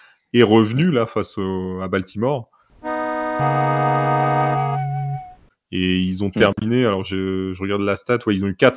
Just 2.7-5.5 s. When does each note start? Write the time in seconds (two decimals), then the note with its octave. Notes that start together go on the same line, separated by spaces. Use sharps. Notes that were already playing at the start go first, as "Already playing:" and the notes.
2.84 B3 D#4
3.39 C#3 A#3 G#4 F#5